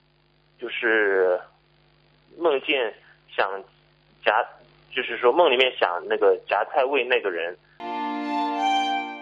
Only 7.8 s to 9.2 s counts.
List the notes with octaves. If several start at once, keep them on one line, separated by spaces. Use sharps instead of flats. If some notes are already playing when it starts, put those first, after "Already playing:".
Already playing: A#3 D4 F4
A5
G5